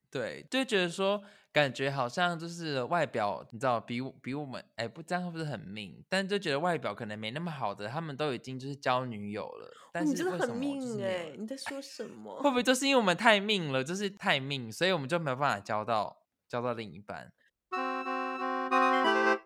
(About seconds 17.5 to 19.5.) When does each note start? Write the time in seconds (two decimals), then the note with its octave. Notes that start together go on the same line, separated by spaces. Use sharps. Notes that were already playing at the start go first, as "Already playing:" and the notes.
17.72 C4 F#4 E6
18.05 C4 F#4
18.38 C4 F#4
18.71 C4 F#4 D#6
18.81 D#6
18.93 C6
19.04 A3 E4 G4 B5
19.15 C5
19.26 C5